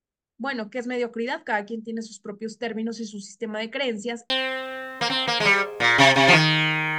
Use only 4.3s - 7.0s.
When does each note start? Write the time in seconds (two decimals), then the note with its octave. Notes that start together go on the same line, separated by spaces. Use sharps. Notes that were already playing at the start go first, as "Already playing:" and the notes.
Already playing: C4
5.01 A#3
5.10 C4
5.27 A#3
5.40 G#3
5.45 G3
5.80 A#2
5.98 C3
6.16 C3
6.28 F3
6.33 D#3